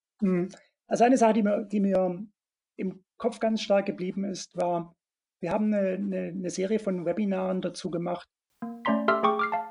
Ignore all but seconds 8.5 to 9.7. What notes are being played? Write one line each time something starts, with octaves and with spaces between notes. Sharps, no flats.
A#3
A3 C#4 D5 A#5 C6 B6
G4 A4 E5 C6 E6 F6
A3 G#4 G5 C#6 D6
D6 F6 C7
F5 A5